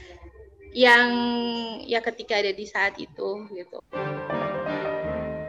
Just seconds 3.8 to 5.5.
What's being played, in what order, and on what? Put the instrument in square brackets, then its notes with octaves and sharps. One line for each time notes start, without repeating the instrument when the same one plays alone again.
[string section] D3 G3 D4 G4 [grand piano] C5
[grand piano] C5
[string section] D#3 G3 A#3 D#4 [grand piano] D5
[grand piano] D5
C5
[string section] D#3 G3 D4 [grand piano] D#5
[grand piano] D#5
[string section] D#2 D#3 A3 C4